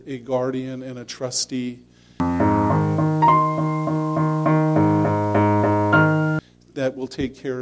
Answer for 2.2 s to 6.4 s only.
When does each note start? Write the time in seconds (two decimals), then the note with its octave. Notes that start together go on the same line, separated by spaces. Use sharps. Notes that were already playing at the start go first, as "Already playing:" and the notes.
Already playing: F2
2.40 G#2
2.70 D#3
2.98 D#3
3.22 A#5
3.28 D#3 C6
3.58 D#3
3.87 D#3
4.17 D#3
4.46 D#3
4.76 G#2
5.05 G#2
5.35 G#2
5.63 G#2
5.93 D#3 F6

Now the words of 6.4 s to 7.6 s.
that will take care